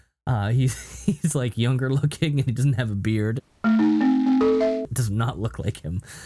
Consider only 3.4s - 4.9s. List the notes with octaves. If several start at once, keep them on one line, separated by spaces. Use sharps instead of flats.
A3
D#4
C4
C4
A4
E5